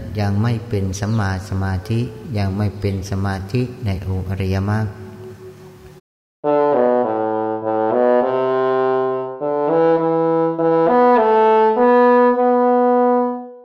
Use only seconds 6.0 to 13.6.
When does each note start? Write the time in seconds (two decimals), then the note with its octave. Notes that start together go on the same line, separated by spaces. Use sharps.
6.44 D3
6.74 B2
7.04 A2
7.63 A2
7.93 B2
8.23 C3
9.41 D3
9.70 E3
9.99 E3
10.59 E3
10.88 B3
11.18 A3
11.77 B3
12.36 B3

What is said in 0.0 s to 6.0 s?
ยังไม่เป็นสัมมาสมาธิยังไม่เป็นสมาธิในองค์อริยมรรค